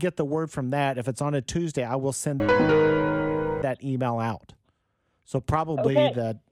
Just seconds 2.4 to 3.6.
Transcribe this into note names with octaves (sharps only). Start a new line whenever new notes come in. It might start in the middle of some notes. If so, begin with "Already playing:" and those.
Already playing: G#2 C#5
B4
D#3
A#4